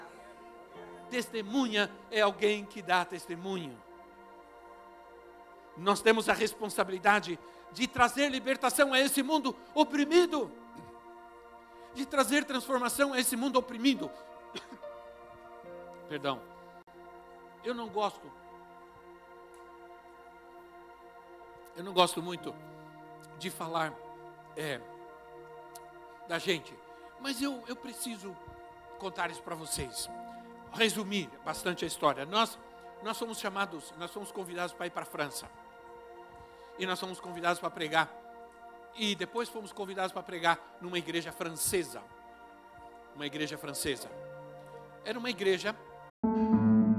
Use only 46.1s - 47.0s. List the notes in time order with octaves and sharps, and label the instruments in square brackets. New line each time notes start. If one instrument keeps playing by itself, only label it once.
[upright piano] A3
A2
A2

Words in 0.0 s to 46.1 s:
Testemunha é alguém que dá testemunho. Nós temos a responsabilidade de trazer libertação a esse mundo oprimido, de trazer transformação a esse mundo oprimido. Perdão, eu não gosto, eu não gosto muito de falar é, da gente, mas eu, eu preciso contar isso para vocês resumir bastante a história. Nós, nós fomos chamados, nós fomos convidados para ir para a França. E nós fomos convidados para pregar. E depois fomos convidados para pregar numa igreja francesa. Uma igreja francesa. Era uma igreja